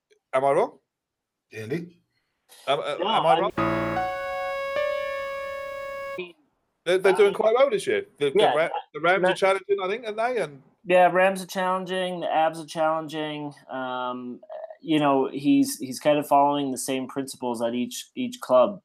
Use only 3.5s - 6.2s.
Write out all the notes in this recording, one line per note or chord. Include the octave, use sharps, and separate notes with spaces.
A#1 E4 C#5 D#6
F#5
D5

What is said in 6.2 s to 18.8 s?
mean, they're, they're doing I- quite well this year. The, the Yeah, Ra- the Rams Ma- are challenging, I think, and they and Yeah, Rams are challenging. The Avs are challenging. Um, you know, he's he's kind of following the same principles at each each club.